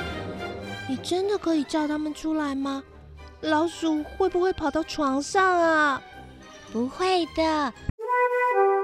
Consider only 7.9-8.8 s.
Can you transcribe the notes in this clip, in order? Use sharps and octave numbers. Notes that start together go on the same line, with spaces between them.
A4
B4
B4
G4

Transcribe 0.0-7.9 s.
你真的可以叫他们出来吗？老鼠会不会跑到床上啊？不会的，